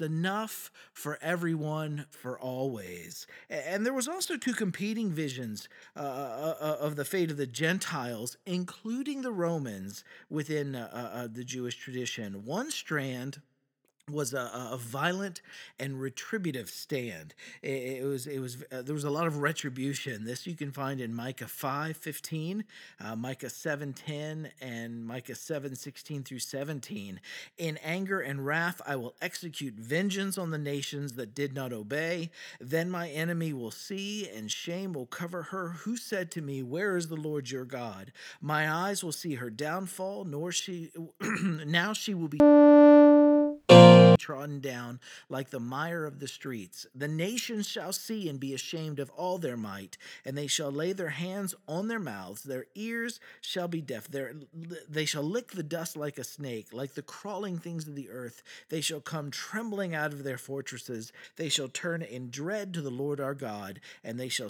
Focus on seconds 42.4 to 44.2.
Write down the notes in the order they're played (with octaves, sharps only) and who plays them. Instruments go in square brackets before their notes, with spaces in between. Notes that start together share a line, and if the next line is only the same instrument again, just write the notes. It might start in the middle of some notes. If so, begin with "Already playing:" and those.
Already playing: [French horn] D4
[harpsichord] A#2 F3 C4 [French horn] A#3